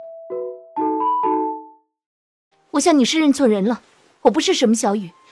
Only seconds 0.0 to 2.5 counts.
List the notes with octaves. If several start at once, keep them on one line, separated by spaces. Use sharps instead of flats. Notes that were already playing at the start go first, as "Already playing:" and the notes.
Already playing: E5
F#4 B4
D#4 F#4 A4 A5
B5
D#4 F#4 A4 A5